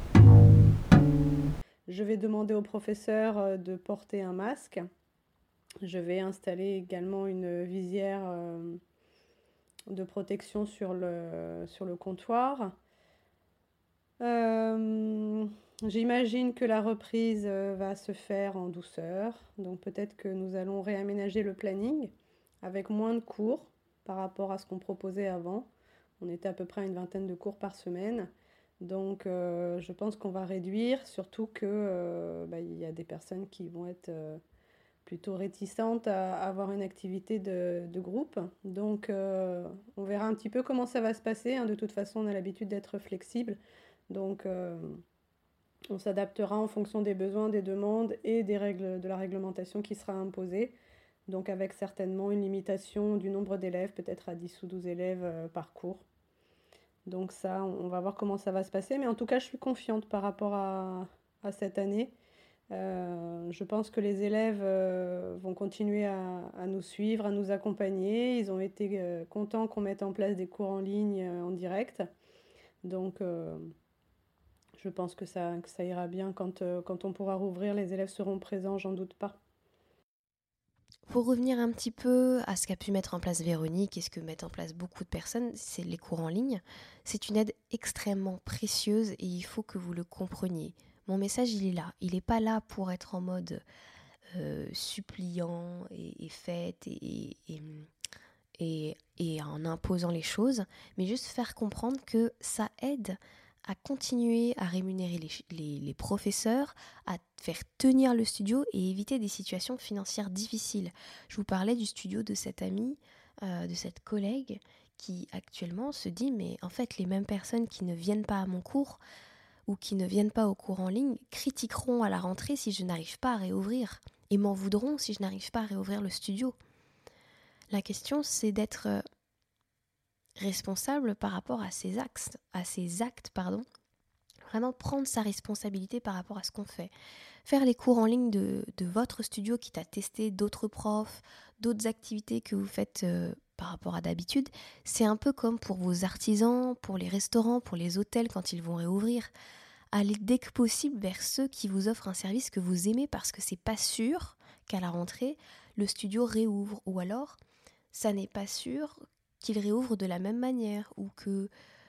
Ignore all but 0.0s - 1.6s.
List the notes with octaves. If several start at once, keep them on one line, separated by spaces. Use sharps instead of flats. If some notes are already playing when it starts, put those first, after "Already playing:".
D#1 G#1
D3 C#4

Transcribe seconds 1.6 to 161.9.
Je vais demander au professeur euh, de porter un masque. Je vais installer également une visière euh, de protection sur le, comptoir. Euh, j'imagine que la reprise va se faire en douceur, donc peut-être que nous allons réaménager le planning avec moins de cours par rapport à ce qu'on proposait avant. On était à peu près à une vingtaine de cours par semaine. Donc euh, je pense qu'on va réduire, surtout qu'il euh, bah, y a des personnes qui vont être euh, plutôt réticentes à avoir une activité de, groupe. Donc on verra un petit peu comment ça va se passer. Hein. De toute façon, on a l'habitude d'être flexible. Donc on s'adaptera en fonction des besoins, des demandes et des règles de la réglementation qui sera imposée. Donc avec certainement une limitation du nombre d'élèves, peut-être à 10 ou 12 élèves par cours. Donc ça, on va voir comment ça va se passer. Mais en tout cas, je suis confiante par rapport à, cette année. Euh, je pense que les élèves euh, vont continuer à, nous suivre, à nous accompagner. Ils ont été euh, contents qu'on mette en place des cours en ligne en direct. Donc je pense que ça, que ça ira bien quand, quand on pourra rouvrir. Les élèves seront présents, j'en doute pas. Pour revenir un petit peu à ce qu'a pu mettre en place Véronique et ce que mettent en place beaucoup de personnes, c'est les cours en ligne. C'est une aide extrêmement précieuse et il faut que vous le compreniez. Mon message, il est là. Il n'est pas là pour être en mode euh, suppliant et, et fait et, et, en imposant les choses, mais juste faire comprendre que ça aide à continuer à rémunérer les, professeurs, à faire tenir le studio et éviter des situations financières difficiles. Je vous parlais du studio de cette amie, euh, de cette collègue qui actuellement se dit mais en fait les mêmes personnes qui ne viennent pas à mon cours ou qui ne viennent pas au cours en ligne critiqueront à la rentrée si je n'arrive pas à réouvrir et m'en voudront si je n'arrive pas à réouvrir le studio. La question c'est d'être euh, responsable par rapport à ses actes, à actes, pardon. Vraiment prendre sa responsabilité par rapport à ce qu'on fait. Faire les cours en ligne de, votre studio qui t'a testé d'autres profs, d'autres activités que vous faites euh, par rapport à d'habitude, c'est un peu comme pour vos artisans, pour les restaurants, pour les hôtels quand ils vont réouvrir. Allez dès que possible vers ceux qui vous offrent un service que vous aimez parce que c'est pas sûr qu'à la rentrée, le studio réouvre ou alors ça n'est pas sûr qu'il réouvre de la même manière ou que